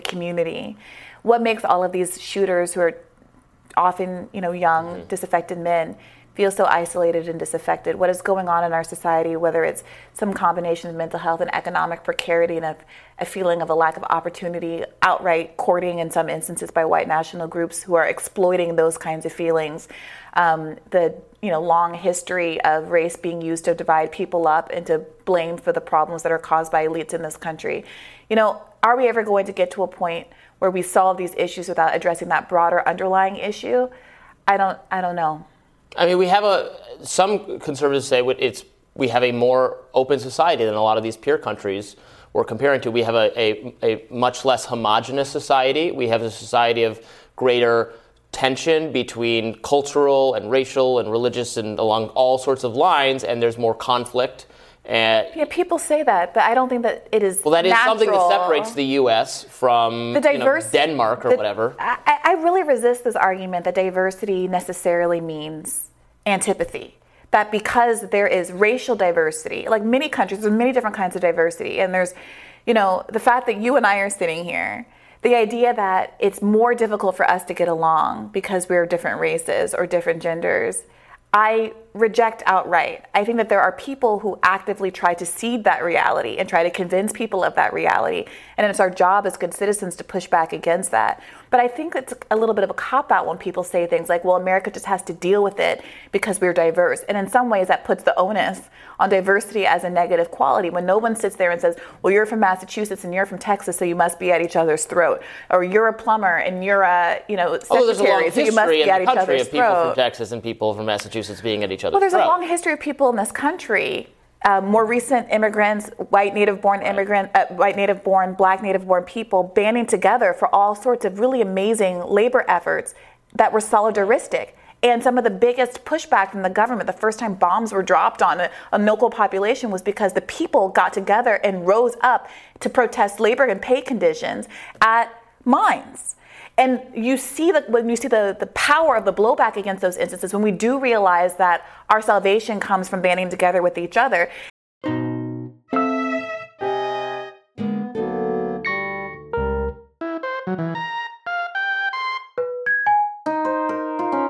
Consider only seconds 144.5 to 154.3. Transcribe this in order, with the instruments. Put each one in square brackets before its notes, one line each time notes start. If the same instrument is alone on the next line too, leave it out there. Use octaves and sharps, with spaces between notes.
[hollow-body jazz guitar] B2 D#4 C5
[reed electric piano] C4 E6 [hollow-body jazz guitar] A4 F5 [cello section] E5
[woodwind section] C3 G#5 [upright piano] G4 [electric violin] D#5
[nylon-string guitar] D3 G#3 A#3 [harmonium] B3
[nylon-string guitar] D2 D#4 A4 [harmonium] F#3 A#3 B3
[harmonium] G3 [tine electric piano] C#6 A#6 C#7
[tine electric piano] C#2 A#4 [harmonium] G3
[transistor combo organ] E4
C5
F#3
E3
A#5
F5
G5
C6
[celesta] B4
G#6
G#5
[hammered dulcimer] D#4
C5
A#4
F4
C#4